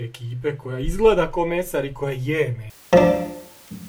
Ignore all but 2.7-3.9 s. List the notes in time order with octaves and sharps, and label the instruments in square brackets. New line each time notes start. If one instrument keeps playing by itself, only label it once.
[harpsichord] F3 D4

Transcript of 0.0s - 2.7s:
ekipe koja izgleda kao mesar i koja je